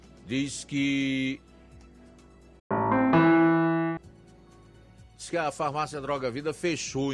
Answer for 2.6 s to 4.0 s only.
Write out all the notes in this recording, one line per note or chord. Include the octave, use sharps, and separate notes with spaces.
A1
C4
E3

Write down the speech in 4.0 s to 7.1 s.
diz que a farmácia Droga Vida fechou